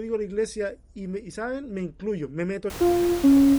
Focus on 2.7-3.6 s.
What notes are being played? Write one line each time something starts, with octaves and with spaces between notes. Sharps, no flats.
F4
C#4